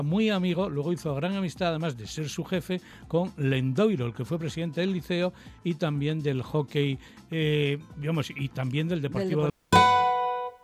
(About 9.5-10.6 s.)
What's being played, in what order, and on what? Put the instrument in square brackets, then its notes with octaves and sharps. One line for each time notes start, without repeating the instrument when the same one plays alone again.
[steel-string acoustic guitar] B4 F#5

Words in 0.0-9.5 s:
muy amigo, luego hizo gran amistad, además de ser su jefe, con Lendoiro, el que fue presidente del Liceo y también del hockey, eh, digamos, y también del Deportivo, de